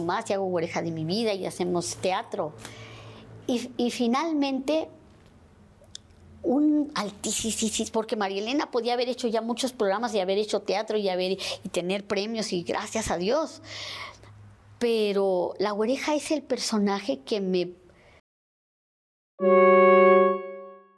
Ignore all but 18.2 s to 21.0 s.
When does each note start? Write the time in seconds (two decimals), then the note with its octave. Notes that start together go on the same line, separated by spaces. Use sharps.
19.41 G3 F#4 C#5